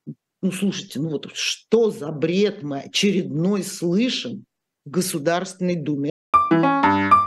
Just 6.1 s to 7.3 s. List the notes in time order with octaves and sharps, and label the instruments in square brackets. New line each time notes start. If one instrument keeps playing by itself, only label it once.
[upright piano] D6
E3
C#4
G2
D6